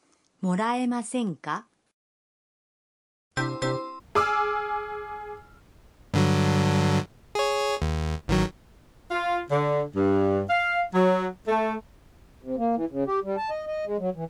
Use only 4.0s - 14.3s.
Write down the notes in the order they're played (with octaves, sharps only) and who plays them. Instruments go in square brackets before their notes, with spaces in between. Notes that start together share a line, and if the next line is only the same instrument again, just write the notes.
[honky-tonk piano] G#4 G#5 D6 E6 F6
[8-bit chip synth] G2 D3 F#3
G#4 C#5
D#2
A1 D#3 F#3
[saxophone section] F4
D3
G2
F5
F#3
A3
[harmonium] C3
A#3
E3
C#3
G4
G3
A5
D#5
D#5
G#3
F#3
E3